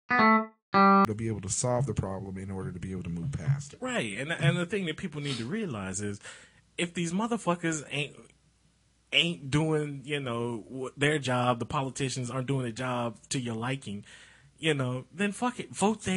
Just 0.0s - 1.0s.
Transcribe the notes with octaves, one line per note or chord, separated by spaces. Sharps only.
B3
A3
G3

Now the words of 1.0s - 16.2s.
to be able to solve the problem, in order to be able to move past it. Right, and and the thing that people need to realize is, if these motherfuckers ain't ain't doing, you know, their job, the politicians aren't doing their job to your liking, you know, then fuck it, vote they